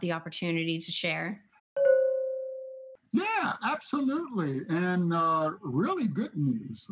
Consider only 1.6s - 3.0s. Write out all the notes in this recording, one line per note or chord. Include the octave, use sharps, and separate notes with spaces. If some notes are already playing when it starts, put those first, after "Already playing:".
C#5
C5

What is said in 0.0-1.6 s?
the opportunity to share?